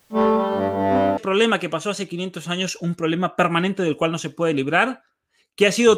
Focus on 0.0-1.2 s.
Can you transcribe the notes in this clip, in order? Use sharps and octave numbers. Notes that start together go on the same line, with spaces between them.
G3 A3
G3
G2
G2
G3 C4